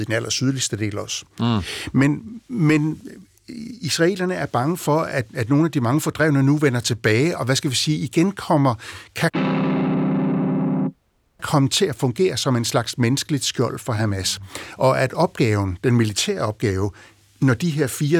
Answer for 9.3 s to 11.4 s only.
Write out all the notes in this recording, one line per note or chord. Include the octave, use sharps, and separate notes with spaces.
D3 E3 F#3 G3 C4